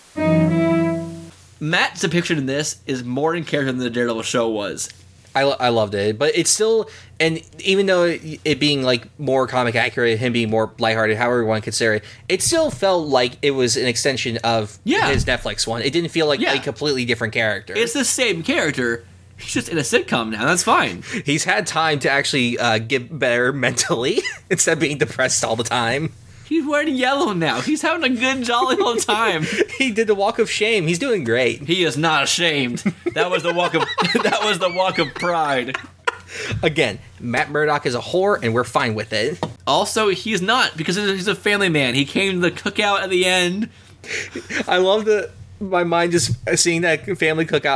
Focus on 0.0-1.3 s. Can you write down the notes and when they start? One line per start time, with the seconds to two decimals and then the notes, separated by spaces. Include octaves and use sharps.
0.17 F#2 E3 D#4
0.52 E4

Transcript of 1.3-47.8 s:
Matt's depiction in this is more in character than the Daredevil show was. I, I loved it, but it's still, and even though it, it being like more comic accurate, him being more lighthearted, however you want to consider it, it still felt like it was an extension of Yeah. his Netflix one. It didn't feel like Yeah. a completely different character. It's the same character. He's just in a sitcom now. That's fine. He's had time to actually uh, get better mentally instead of being depressed all the time. He's wearing yellow now. He's having a good jolly old time. He did the walk of shame. He's doing great. He is not ashamed. That was the walk of that was the walk of pride. Again, Matt Murdock is a whore, and we're fine with it. Also, he's not because he's a family man. He came to the cookout at the end. I love the. My mind just uh, seeing that family cookout.